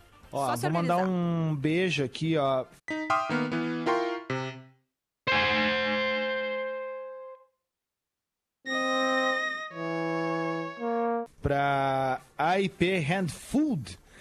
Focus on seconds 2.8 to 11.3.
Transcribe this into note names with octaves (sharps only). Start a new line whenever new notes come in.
D#4 B6
E5 G5 C6 D6 D#6 F6
D#3 A#3 B3
E3 B3
E4 F4 A#4 G5 C6 C#6
C3
C5 G#5
C4 D#5 A#6
E3 C#5
A#3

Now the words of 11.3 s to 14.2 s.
pra AIP Hand Food.